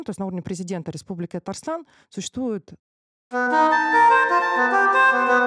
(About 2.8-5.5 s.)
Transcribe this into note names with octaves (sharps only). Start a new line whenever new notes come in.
B3
D#4
A5
A#4
C5
F4
A5
B3
G4
C5
B3
B3